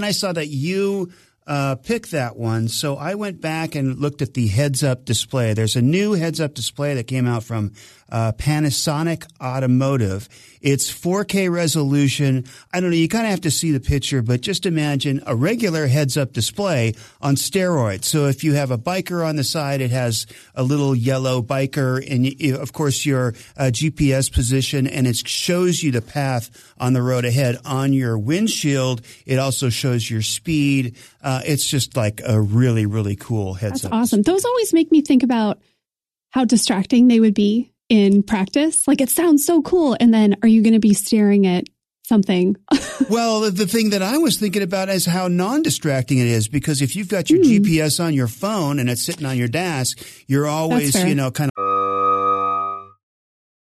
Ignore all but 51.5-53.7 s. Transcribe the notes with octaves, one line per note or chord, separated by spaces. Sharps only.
G2 D6 D#6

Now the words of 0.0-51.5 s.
I saw that you uh, picked that one, so I went back and looked at the heads-up display. There's a new heads-up display that came out from uh, Panasonic Automotive. It's 4K resolution. I don't know. You kind of have to see the picture, but just imagine a regular heads-up display on steroids. So if you have a biker on the side, it has a little yellow biker, and you, of course your uh, GPS position, and it shows you the path on the road ahead on your windshield. It also shows your speed. Uh, it's just like a really, really cool heads That's awesome. Those always make me think about how distracting they would be in practice. Like it sounds so cool. And then are you going to be staring at something. well, the thing that I was thinking about is how non-distracting it is because if you've got your Mm. GPS on your phone and it's sitting on your desk, you're always, you know, kind